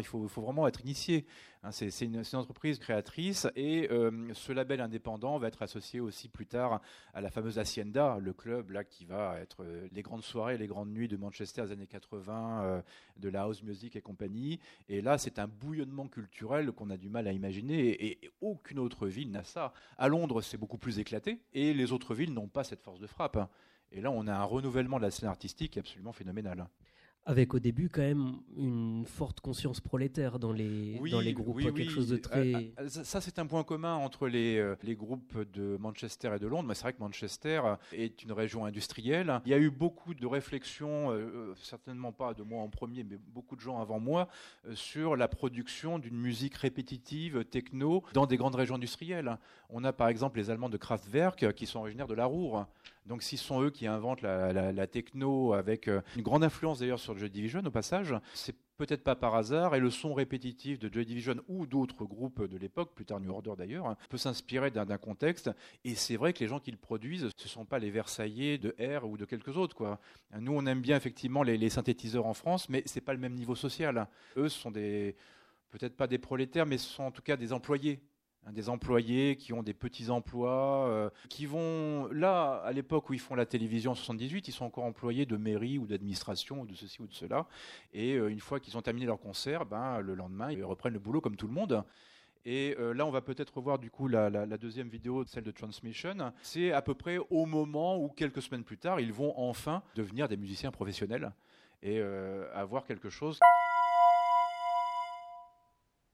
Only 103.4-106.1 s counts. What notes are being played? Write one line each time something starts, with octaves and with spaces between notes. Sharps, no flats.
F5 B5